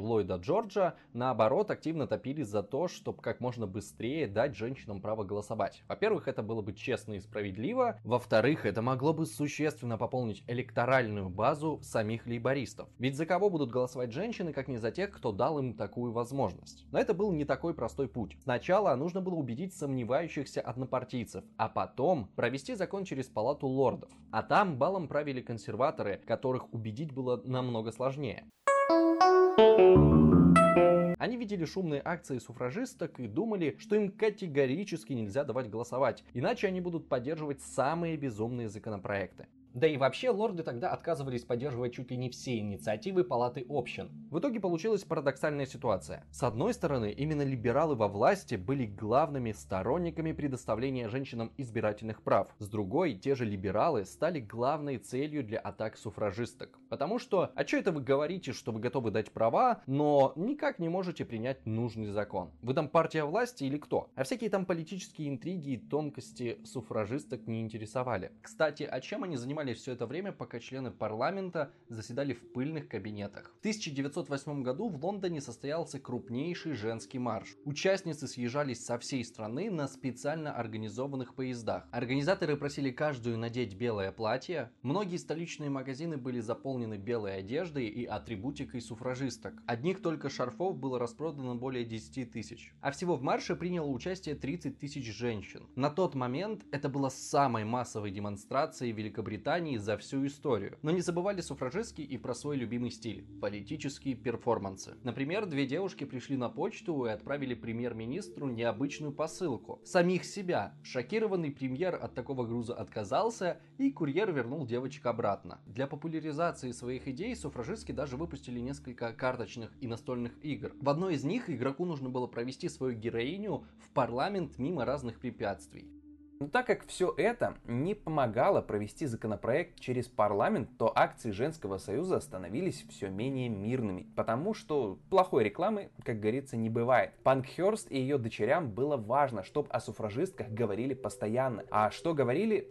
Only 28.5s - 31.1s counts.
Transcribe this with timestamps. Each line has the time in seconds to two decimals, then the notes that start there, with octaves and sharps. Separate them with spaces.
28.67 C#5
28.89 E4
29.21 F#4
29.58 A3
29.78 F#3
29.95 D2
30.12 D#2
30.32 F2
30.56 E5
30.76 F3